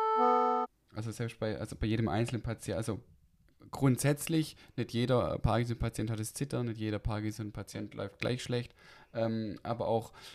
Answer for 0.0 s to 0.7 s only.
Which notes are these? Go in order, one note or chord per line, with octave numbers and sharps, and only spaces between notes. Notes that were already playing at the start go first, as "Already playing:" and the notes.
Already playing: A4
B3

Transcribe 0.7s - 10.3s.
also selbst bei, also bei jedem einzelnen Patienten, also grundsätzlich, nicht jeder Parkinson-Patient hat das Zittern, nicht jeder Parkinson-Patient läuft gleich schlecht, ähm, aber auch